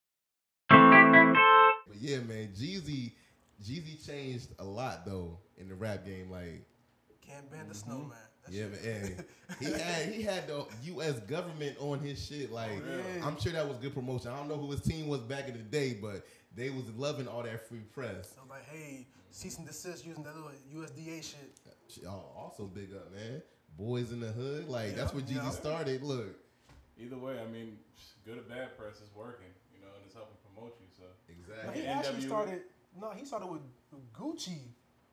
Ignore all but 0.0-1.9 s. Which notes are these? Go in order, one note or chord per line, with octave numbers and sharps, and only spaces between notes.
E3 A3 C4
E4 G4
E4
A4 C5